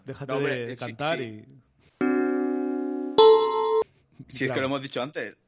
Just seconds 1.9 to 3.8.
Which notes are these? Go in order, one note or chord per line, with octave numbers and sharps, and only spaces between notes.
C4 D4 F#4
A4 A#5 C6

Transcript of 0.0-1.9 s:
déjate No, hombre, de sí, cantar sí. y...